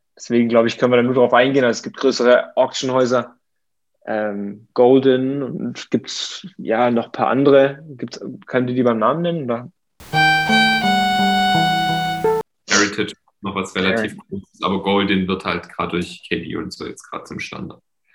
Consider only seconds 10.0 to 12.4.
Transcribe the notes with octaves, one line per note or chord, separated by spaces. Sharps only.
D#3 G5
A3 G5
G3 F#5
G3
E3
E3
A4